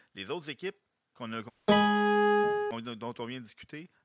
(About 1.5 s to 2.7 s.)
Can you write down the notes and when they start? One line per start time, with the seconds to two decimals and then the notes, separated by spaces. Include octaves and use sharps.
1.68 G#3 G#4 B5